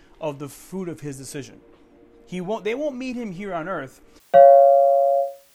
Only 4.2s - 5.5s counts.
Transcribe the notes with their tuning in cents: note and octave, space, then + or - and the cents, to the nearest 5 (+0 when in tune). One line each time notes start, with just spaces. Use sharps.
C#5 +0 F5 -15